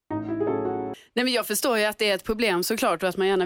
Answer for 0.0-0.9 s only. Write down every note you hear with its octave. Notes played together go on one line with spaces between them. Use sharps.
A1 D#4
E4
G#4
A2 F#3 C#4 A4
F#4